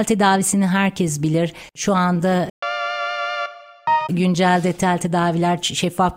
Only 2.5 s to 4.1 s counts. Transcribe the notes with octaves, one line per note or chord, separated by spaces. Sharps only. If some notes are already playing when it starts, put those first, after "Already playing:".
D5 F5
D#5 A#5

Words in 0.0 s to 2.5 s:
tedavisini herkes bilir. Şu anda